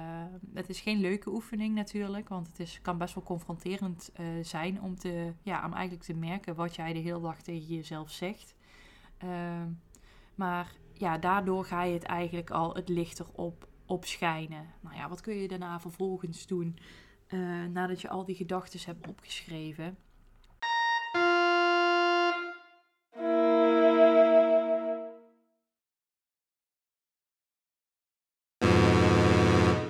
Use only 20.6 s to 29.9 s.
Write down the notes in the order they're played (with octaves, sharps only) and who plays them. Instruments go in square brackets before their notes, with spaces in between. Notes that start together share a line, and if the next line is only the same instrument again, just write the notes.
[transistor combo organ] A#5
F4
[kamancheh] A#3 E4
[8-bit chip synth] F2 G#2 B2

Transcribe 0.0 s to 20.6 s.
het is geen leuke oefening natuurlijk. Want het is, kan best wel confronterend zijn om, te, ja, om eigenlijk te merken wat jij de hele dag tegen jezelf zegt. Ehm, maar ja, daardoor ga je het eigenlijk al het lichter op, op schijnen. Nou ja, wat kun je daarna vervolgens doen? Nadat je al die gedachten hebt opgeschreven,